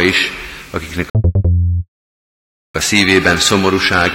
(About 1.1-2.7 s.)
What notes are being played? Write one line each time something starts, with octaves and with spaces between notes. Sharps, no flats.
A2
F2
G2
F2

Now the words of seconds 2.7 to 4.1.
a szívében szomorúság